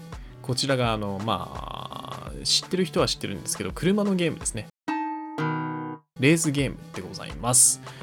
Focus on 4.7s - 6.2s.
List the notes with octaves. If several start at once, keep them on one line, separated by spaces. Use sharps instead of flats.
D#4 A5
B2 D#3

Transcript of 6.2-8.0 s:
レースゲームでございます。